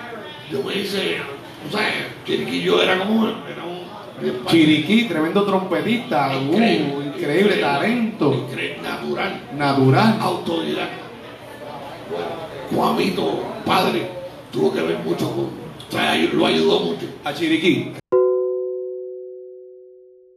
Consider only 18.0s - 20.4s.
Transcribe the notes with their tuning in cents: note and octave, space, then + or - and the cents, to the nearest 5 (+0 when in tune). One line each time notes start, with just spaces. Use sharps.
F#4 +10 B4 +35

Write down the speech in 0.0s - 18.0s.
yo me hice, o sea, Chiriquillo era como, era un... Chiriquí, tremendo trompetista, uh, increíble, talento, increíble, natural, natural. autodidacta. Juanito, padre, tuvo que ver mucho con, o sea, lo ayudó mucho. A Chiriquí.